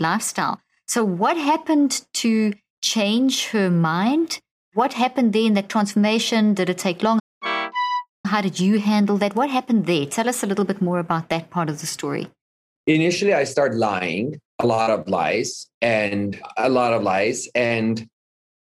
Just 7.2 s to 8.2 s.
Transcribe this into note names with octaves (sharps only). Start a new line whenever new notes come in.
G3 A#3 E4 G4 C#6
B5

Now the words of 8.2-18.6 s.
How did you handle that? What happened there? Tell us a little bit more about that part of the story. Initially, I started lying a lot of lies and a lot of lies and